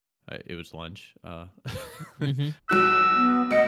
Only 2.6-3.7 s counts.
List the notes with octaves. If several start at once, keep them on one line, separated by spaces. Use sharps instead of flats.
B1 F#4 E6 F#6
B3
D2 D#5 C#7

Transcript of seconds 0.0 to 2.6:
it was lunch. Uh, mm-hmm.